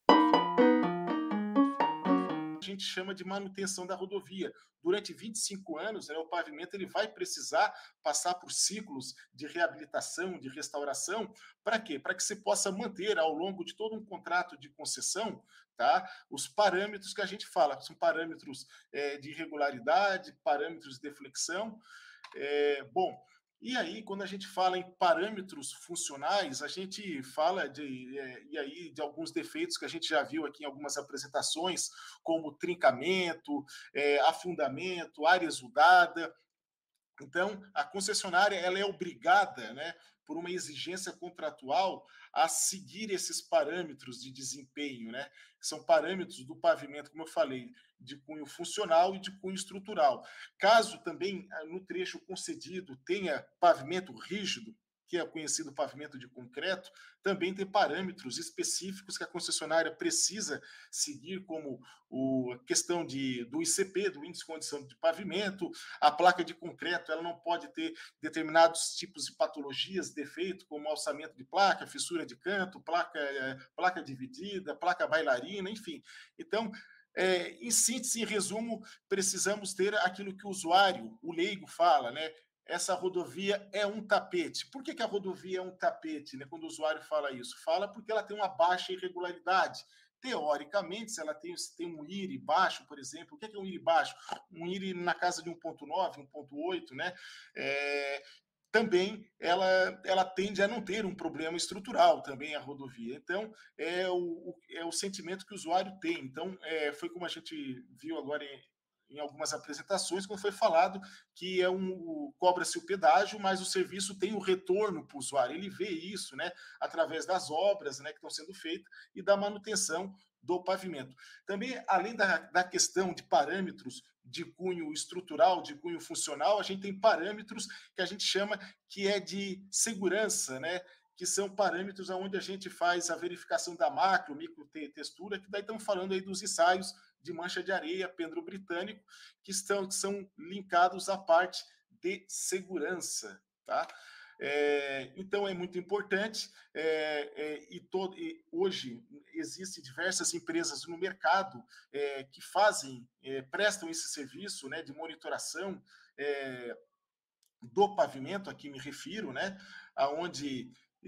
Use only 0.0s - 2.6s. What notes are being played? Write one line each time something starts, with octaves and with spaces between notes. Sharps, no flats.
A#3 D#4 B5
F3 B5
B3 D#4
F3
A#3 D#4
G#3
C#4
D#3 A#5
F#3 A#3 C#4
D#3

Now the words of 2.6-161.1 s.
gente chama de manutenção da rodovia. Durante 25 anos, né, o pavimento ele vai precisar passar por ciclos de reabilitação, de restauração, para quê? Para que se possa manter ao longo de todo um contrato de concessão tá, os parâmetros que a gente fala, são parâmetros é, de regularidade, parâmetros de deflexão. É, bom, e aí, quando a gente fala em parâmetros funcionais, a gente fala de, é, e aí, de alguns defeitos que a gente já viu aqui em algumas apresentações, como trincamento, é, afundamento, área exudada. Então, a concessionária ela é obrigada, né, por uma exigência contratual a seguir esses parâmetros de desempenho, né? São parâmetros do pavimento, como eu falei, de cunho funcional e de cunho estrutural. Caso também ah, no trecho concedido tenha pavimento rígido, que é conhecido pavimento de concreto, também tem parâmetros específicos que a concessionária precisa seguir, como o, a questão de, do ICP, do Índice de Condição de Pavimento, a placa de concreto ela não pode ter determinados tipos de patologias, defeito, como alçamento de placa, fissura de canto, placa, é, placa dividida, placa bailarina, enfim. Então, é, em síntese, em resumo, precisamos ter aquilo que o usuário, o leigo, fala, né? Essa rodovia é um tapete. Por que, que a rodovia é um tapete? Né? Quando o usuário fala isso, fala porque ela tem uma baixa irregularidade. Teoricamente, se ela tem, se tem um IRI baixo, por exemplo, o que é, que é um IRI baixo? Um IRI na casa de 1,9, 1,8, né? É, também ela, ela tende a não ter um problema estrutural também a rodovia. Então, é o, é o sentimento que o usuário tem. Então, é, foi como a gente viu agora em, em algumas apresentações, quando foi falado que é um cobra-se o pedágio, mas o serviço tem o retorno para o usuário. Ele vê isso né, através das obras né, que estão sendo feitas e da manutenção do pavimento. Também, além da, da questão de parâmetros de cunho estrutural, de cunho funcional, a gente tem parâmetros que a gente chama que é de segurança, né? Que são parâmetros onde a gente faz a verificação da macro, micro textura, que daí estamos falando aí dos ensaios de mancha de areia, pendro britânico, que estão que são linkados à parte de segurança, tá? É, então é muito importante é, é, e, todo, e, hoje existem diversas empresas no mercado é, que fazem, é, prestam esse serviço né, de monitoração é, do pavimento, aqui me refiro, né, aonde